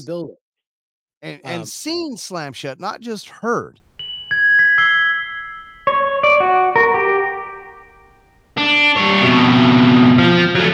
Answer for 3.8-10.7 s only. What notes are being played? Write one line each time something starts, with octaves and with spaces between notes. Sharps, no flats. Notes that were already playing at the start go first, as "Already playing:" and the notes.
F#7
G#6
B6
E6 C7 G7
C#5
D5
F#4
A#4
G4
D4
G3 C#5
F2 B2
F3
F#3 A3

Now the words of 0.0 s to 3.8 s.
building. And and Um, seen slam shut, not just heard.